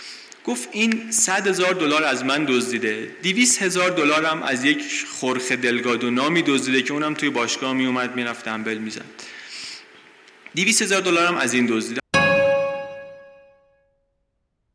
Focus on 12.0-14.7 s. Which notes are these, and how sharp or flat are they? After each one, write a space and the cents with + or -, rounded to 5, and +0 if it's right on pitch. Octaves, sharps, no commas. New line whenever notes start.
C#5 +0 G#5 +0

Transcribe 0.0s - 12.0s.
گفت این صد هزار دلار از من دزدیده دیویس هزار دلار هم از یک خورخ دلگادو نامی دزدیده که اونم توی باشگاه می اومد می‌رفت دنبل می‌زد. دیویس هزار دلار هم از این دزدیده.